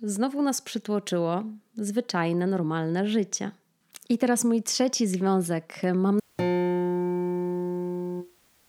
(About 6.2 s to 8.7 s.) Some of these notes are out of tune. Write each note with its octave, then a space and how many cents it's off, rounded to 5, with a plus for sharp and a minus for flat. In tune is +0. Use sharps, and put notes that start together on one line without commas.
F3 +35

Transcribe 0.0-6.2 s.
znowu nas przytłoczyło zwyczajne, normalne życie. I teraz mój trzeci związek, mam